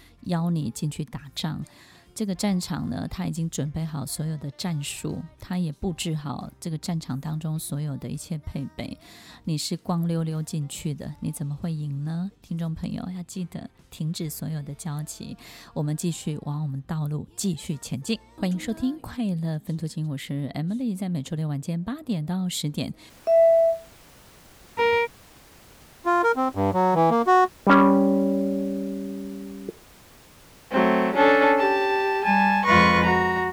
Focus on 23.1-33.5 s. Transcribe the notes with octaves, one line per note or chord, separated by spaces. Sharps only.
E5
A#4
F4
A#4
C4
G2
F#3
E3
A#3
F#4
G3 C#4
F#3 A3 C4
C#4 D4 A4
G4 A5
G3 G#5 A5
F2 G#3 F4 B4 C#6 A#6
F#4 A#5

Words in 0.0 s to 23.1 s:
邀你进去打仗。这个战场呢，他已经准备好所有的战术，他也布置好这个战场当中所有的一切配备。你是光溜溜进去的，你怎么会赢呢？听众朋友要记得停止所有的交集，我们继续往我们道路继续前进。欢迎收听快乐分多金，我是 Emily，在每周六晚间八点到十点，